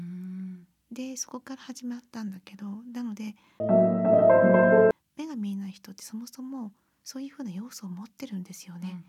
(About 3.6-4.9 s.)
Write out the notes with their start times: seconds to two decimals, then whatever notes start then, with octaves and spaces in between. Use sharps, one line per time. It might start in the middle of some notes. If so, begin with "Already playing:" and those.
Already playing: A2 D#5
3.69 F#3 A#3 E5
4.05 A2 E5
4.13 D#5
4.19 E5
4.29 C5
4.42 F#3 A#3
4.54 C5
4.72 A4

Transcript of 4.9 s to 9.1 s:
目が見えない人ってそもそもそういうふうな要素を持ってるんですよね。